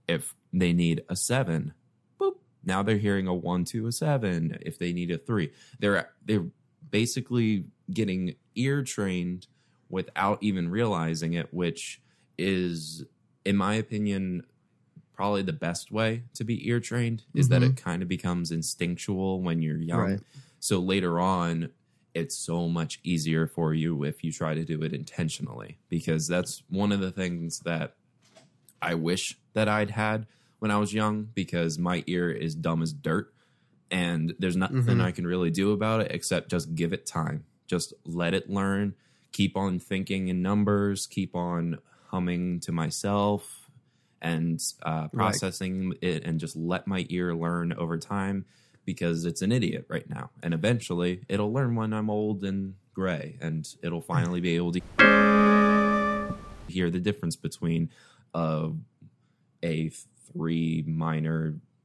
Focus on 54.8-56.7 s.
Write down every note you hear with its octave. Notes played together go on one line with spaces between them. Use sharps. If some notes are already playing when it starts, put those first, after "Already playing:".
G#3 C#4 C5 D5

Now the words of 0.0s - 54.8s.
If they need a seven, boop. Now they're hearing a one, two, a seven. If they need a three, they're they're basically getting ear trained without even realizing it, which is, in my opinion, probably the best way to be ear trained is that it mm-hmm. kind of becomes instinctual when you're young. Right. So later on, it's so much easier for you if you try to do it intentionally because that's one of the things that I wish that I'd had when I was young because my ear is dumb as dirt and there's nothing mm-hmm. I can really do about it except just give it time. Just let it learn, keep on thinking in numbers, keep on humming to myself and uh, processing it and just let my ear learn over time because it's an idiot right now. And eventually it'll learn when I'm old and gray and it'll finally be able to